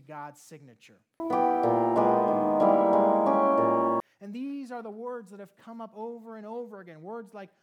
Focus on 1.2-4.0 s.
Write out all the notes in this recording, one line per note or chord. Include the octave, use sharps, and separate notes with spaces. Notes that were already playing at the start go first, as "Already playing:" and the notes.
Already playing: E4
B3 G4
A#2
G#3 B3 G4
D#3
G3 A#3 E4
G#3
C#4 G4
A#2